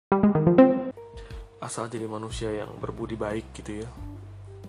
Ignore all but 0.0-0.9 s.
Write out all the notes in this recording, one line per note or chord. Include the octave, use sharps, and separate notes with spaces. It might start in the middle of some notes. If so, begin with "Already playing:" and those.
G3
G#3
D#3
F3
C4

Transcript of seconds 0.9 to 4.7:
Asal jadi manusia yang berbudi baik gitu ya.